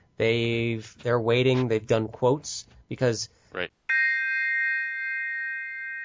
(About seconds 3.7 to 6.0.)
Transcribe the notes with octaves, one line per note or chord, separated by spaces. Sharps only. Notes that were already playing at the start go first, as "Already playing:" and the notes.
G6 A#6 C7 D#7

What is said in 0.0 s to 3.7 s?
they've they're waiting, they've done quotes because Right.